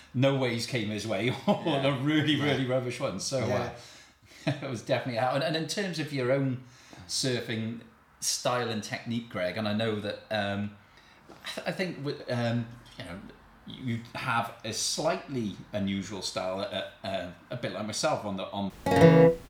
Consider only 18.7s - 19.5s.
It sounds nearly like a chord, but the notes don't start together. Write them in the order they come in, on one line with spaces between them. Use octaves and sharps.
C#4 A#3 C#3 E3